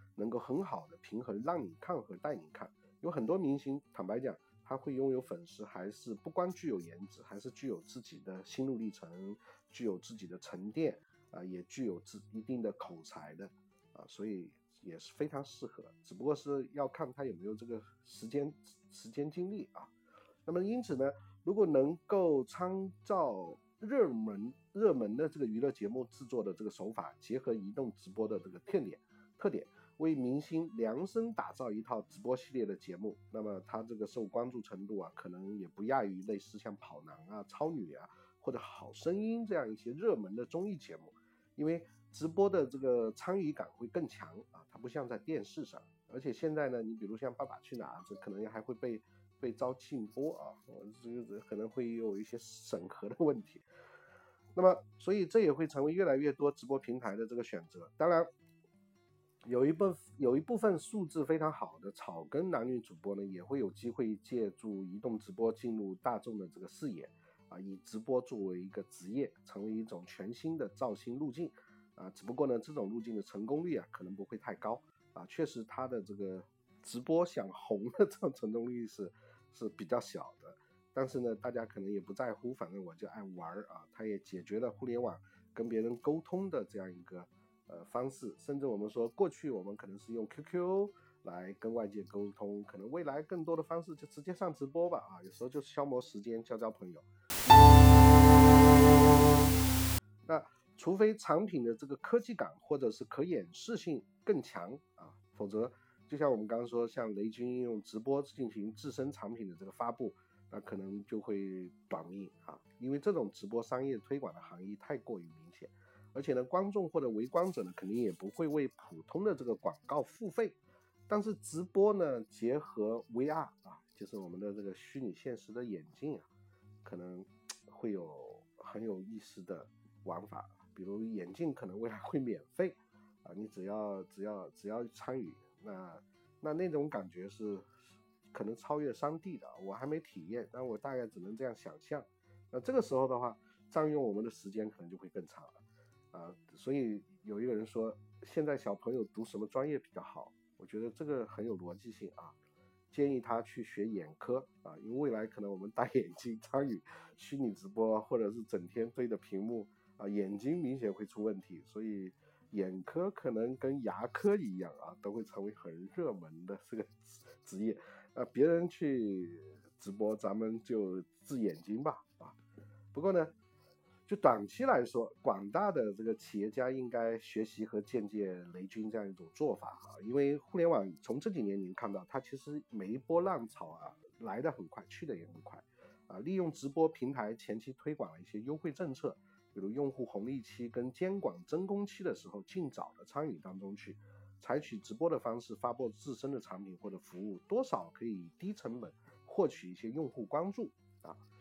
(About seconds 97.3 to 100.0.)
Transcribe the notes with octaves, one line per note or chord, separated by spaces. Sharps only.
D2 G#2 D3 C4 A5